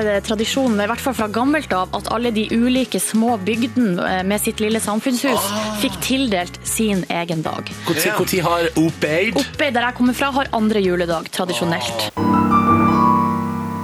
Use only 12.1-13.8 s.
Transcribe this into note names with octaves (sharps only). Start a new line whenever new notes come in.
G2 E3 A#3 B5
E6
D6
G2 E3 A#3 D6
D6
B5
C#6